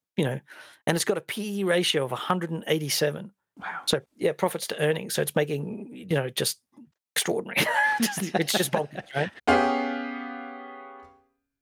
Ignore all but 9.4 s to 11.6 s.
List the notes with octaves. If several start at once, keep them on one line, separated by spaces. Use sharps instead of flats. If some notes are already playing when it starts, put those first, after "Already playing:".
B3 C#4 G4 G#4 F5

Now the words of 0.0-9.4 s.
you know, and it's got a PE ratio of 187. Wow. So yeah, profits to earnings. So it's making you know just extraordinary. it's just bonkers, right?